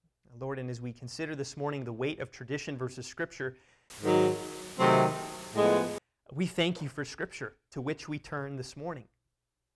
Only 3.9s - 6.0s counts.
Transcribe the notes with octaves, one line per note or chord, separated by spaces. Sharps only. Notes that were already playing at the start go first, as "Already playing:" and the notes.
G#2 D#3 F#3
C3 D#3 F#3 A3 C4
A2 F3 G#3 B3